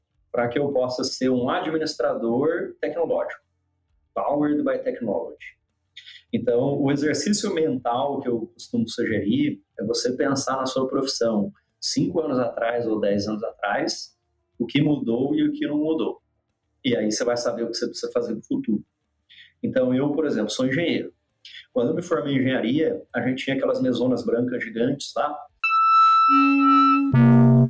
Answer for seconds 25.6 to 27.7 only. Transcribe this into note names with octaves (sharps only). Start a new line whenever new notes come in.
E6
C#4
C3 A#3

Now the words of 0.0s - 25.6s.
para que eu possa ser um administrador tecnológico, powered by technology. Então, o exercício mental que eu costumo sugerir é você pensar na sua profissão cinco anos atrás ou dez anos atrás, o que mudou e o que não mudou. E aí você vai saber o que você precisa fazer no futuro. Então, eu, por exemplo, sou engenheiro. Quando eu me formei em engenharia, a gente tinha aquelas mesonas brancas gigantes lá